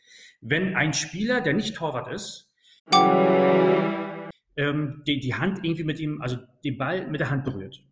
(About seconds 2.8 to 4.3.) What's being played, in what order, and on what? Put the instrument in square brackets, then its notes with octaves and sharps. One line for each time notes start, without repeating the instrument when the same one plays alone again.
[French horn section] C#3 F#3 [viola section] E3 G3 [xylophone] F#5 G5 D6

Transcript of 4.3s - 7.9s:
ähm, die, die Hand irgendwie mit ihm, also den Ball mit der Hand berührt.